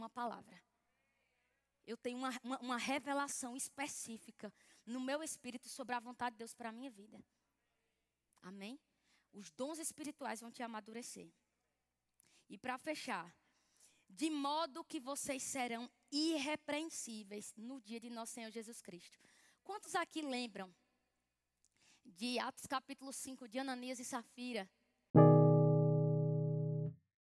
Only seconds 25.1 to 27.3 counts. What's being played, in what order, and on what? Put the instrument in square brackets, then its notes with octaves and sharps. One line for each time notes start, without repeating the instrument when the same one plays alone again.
[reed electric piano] B2 D#3 G#4 D5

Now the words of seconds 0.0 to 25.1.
uma palavra. Eu tenho uma, uma, uma revelação específica no meu espírito sobre a vontade de Deus para a minha vida. Amém? Os dons espirituais vão te amadurecer. E para fechar, de modo que vocês serão irrepreensíveis no dia de nosso Senhor Jesus Cristo. Quantos aqui lembram de Atos capítulo 5 de Ananias e Safira?